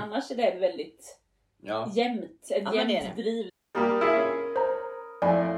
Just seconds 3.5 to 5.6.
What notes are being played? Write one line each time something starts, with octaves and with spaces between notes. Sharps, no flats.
G3 A#3 G4 A#4 D#5 B5
E4 F4 G#4
C#4
C5 A#5
F2 A2 D5 G#5 B5 C6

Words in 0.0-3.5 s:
annars är det väldigt ja. jämnt. Ett Ja, men det jämnt det. driv.